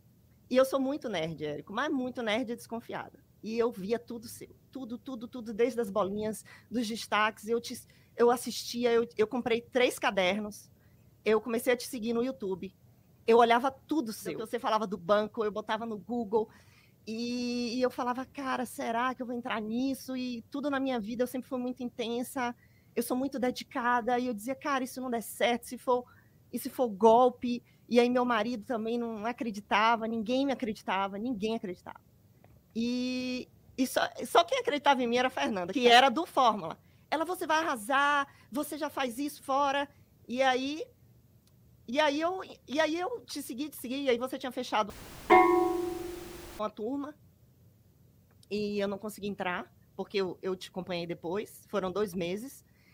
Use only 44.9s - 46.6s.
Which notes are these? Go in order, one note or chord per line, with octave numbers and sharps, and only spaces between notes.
E4 F4 G4 E5 F#5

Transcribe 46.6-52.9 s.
uma turma e eu não consegui entrar, porque eu, eu te acompanhei depois, foram dois meses.